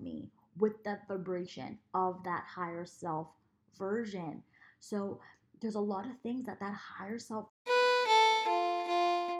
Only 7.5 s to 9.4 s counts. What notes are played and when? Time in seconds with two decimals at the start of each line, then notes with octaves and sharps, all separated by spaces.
7.67 B4
8.07 A4
8.47 F4
8.88 F4